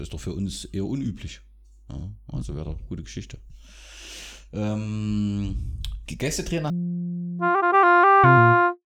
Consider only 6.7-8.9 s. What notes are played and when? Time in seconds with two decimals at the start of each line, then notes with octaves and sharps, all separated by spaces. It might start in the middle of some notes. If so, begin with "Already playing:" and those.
Already playing: F3
7.41 F4
7.55 G4
7.62 F4
7.72 G4
7.83 F4
8.04 G4
8.24 C3 F4
8.37 A#2